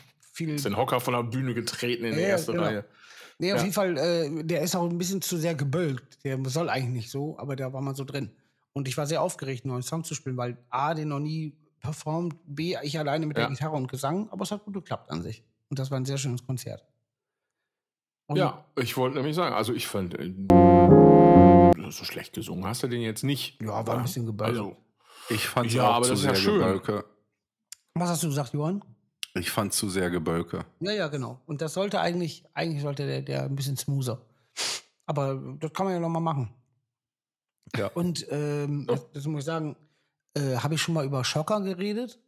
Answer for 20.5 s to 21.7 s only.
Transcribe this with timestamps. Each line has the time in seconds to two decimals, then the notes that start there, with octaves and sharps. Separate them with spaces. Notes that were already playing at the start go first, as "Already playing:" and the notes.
Already playing: F#2 F3
20.88 D#3 F3 G#3 C#4 G#4
21.35 F#2